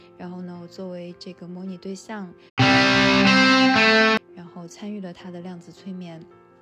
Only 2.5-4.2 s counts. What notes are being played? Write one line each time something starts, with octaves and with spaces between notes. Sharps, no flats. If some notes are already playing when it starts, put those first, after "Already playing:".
C3 G3
C4
A3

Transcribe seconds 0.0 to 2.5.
然后呢，我作为这个模拟对象，